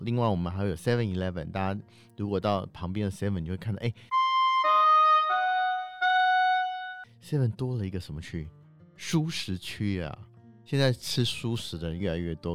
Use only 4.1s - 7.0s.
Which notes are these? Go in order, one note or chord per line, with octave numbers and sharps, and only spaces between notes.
C6
D#5
F#5
F#5